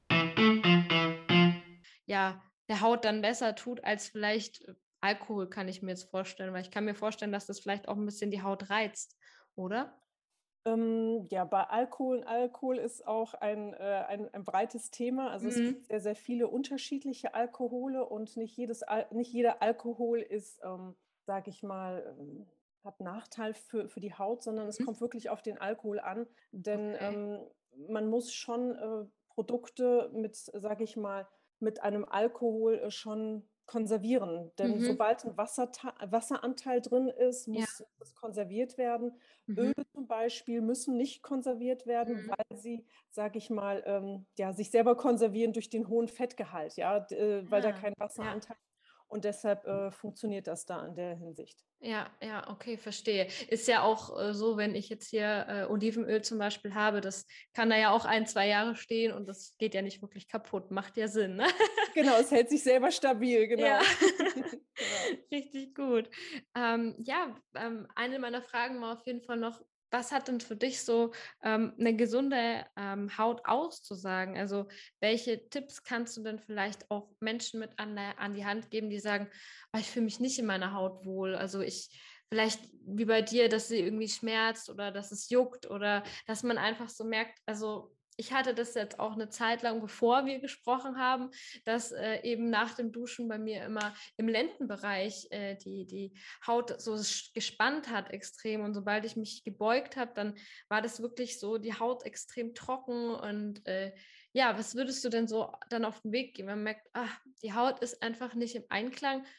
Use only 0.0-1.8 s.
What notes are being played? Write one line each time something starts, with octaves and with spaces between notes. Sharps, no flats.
E3
A3
F3
E3
F3